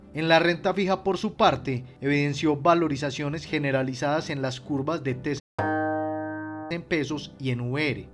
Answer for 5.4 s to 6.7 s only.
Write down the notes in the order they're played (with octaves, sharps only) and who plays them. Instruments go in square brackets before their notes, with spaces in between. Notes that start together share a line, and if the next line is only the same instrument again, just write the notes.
[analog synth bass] G#2 [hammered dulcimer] D#3